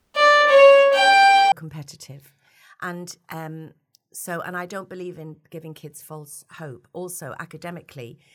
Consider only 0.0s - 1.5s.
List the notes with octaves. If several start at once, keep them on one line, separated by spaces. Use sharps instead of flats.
D5
C#5
G5